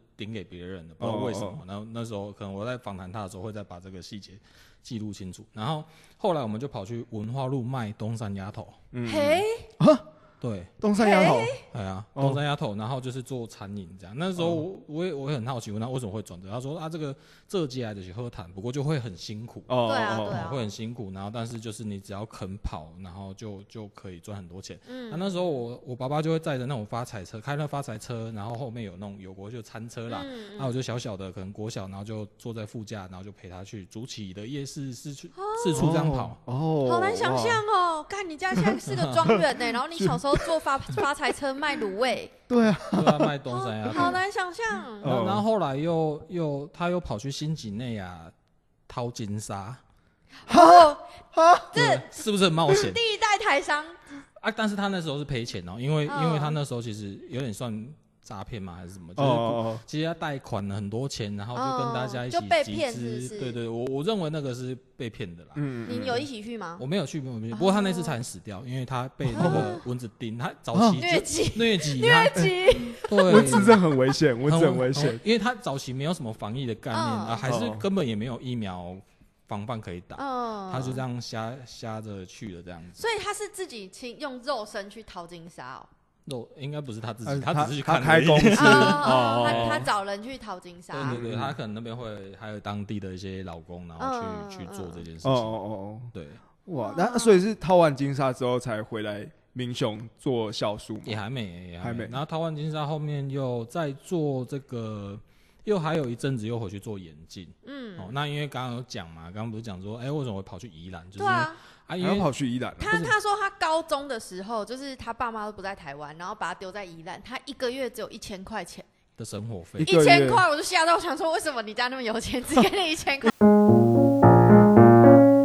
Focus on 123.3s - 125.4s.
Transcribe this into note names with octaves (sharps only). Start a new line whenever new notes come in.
G#3
A#2
C#4
A#1
G#3
A#2
C#4